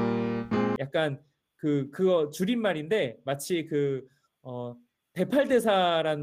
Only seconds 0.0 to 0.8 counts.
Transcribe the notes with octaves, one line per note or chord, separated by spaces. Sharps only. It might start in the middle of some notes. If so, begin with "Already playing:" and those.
Already playing: A#2 G3 A#3
A#2 G#3 C4